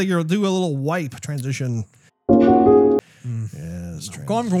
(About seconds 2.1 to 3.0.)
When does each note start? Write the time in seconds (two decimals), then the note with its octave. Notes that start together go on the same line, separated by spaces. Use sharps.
2.29 D#3 A#3 C#4 F4
2.47 F#4
2.66 G#4